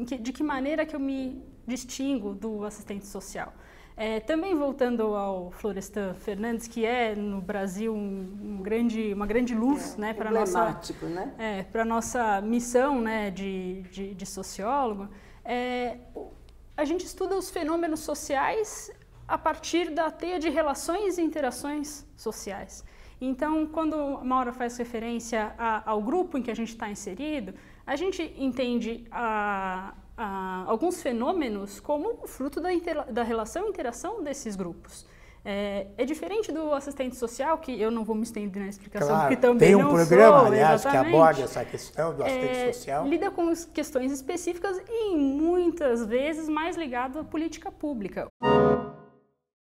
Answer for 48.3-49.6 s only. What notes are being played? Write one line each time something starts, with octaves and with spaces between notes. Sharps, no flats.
D#2 C#3 G#3 B3 A#5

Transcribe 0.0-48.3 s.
de que maneira que eu me distingo do assistente social? É, também voltando ao Florestan Fernandes, que é no Brasil um, um grande, uma grande luz é, né, para a nossa, né? é, para nossa missão né, de, de, de sociólogo, é, a gente estuda os fenômenos sociais a partir da teia de relações e interações sociais. Então, quando a Maura faz referência a, ao grupo em que a gente está inserido, a gente entende a, ah, alguns fenômenos como fruto da, da relação e interação desses grupos. É, é, diferente do assistente social, que eu não vou me estender na explicação, claro, porque também tem um não programa, sou, aliás, exatamente. que aborda essa questão do assistente é, social. Lida com questões específicas e muitas vezes mais ligado à política pública.